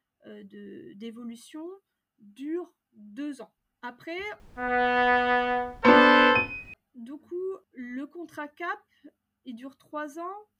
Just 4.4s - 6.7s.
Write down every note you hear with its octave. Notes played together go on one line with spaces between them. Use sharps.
B3
B3 D4 A4 B4 C5
D#7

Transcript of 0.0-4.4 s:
euh, d'évolution dure deux ans. Après,